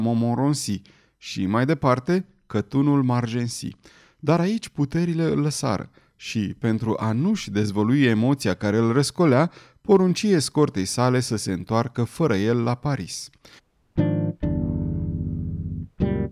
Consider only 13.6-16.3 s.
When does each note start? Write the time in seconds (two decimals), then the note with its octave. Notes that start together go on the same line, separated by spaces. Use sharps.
13.97 G#2 D#3 F3 D4
14.43 G1 E2 D4
16.00 C#2 F#2 A#2 G3